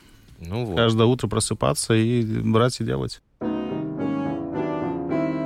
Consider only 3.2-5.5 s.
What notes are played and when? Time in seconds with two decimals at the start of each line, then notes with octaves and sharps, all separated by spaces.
3.41 D2 C#3 F#3 B3 D#4
3.69 C3 D#3 G3
3.97 G#2 D#3 G3 A#3 C#4
4.25 E2 C#3 E3
4.52 D#3 F#3 B3 D4 E4 G4
4.81 E2 C#3 F3
5.09 D#3 G3 C4 E4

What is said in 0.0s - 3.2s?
Ну вот. каждое утро просыпаться и брать и делать.